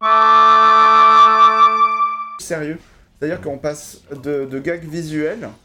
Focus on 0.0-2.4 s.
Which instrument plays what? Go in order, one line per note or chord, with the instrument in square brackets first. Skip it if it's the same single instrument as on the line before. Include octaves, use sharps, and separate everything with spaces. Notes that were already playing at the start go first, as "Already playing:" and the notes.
[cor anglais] A3 [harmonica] D6